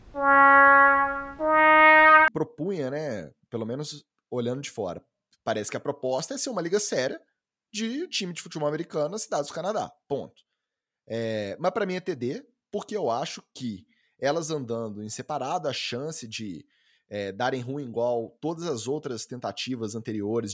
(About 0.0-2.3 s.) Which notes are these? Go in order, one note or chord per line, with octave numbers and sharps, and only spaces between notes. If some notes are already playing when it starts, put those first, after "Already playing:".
C#4
D#4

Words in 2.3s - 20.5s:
propunha, né? Pelo menos olhando de fora. Parece que a proposta é ser uma liga séria de time de futebol americano nas cidades do Canadá. Ponto. É, mas para mim é TD, porque eu acho que elas andando em separado, a chance de é, darem ruim igual todas as outras tentativas anteriores